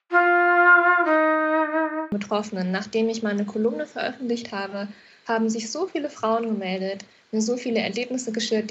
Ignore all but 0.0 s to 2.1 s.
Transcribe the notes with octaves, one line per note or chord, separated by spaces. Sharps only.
F4
D#4